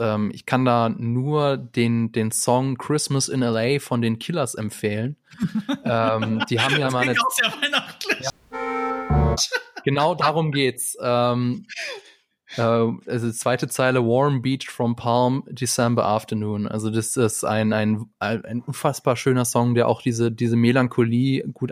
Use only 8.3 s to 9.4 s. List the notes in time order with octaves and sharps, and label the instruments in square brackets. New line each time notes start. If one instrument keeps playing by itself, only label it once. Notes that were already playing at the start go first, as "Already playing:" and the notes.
[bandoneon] C4 A4 A#4
[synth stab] D2 [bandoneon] A#2 F#3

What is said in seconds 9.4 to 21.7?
genau darum geht's. Ähm, äh, also zweite Zeile Warm Beach from Palm December Afternoon. Also das ist ein, ein, ein unfassbar schöner Song, der auch diese, diese Melancholie gut